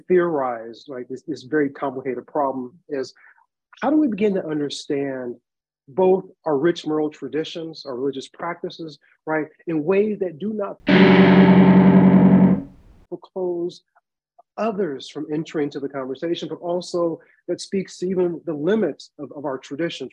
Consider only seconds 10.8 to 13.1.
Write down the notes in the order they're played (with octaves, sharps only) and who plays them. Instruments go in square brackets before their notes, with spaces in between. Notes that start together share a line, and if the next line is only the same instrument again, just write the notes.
[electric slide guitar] F#2 C#3 F#3 G3 D4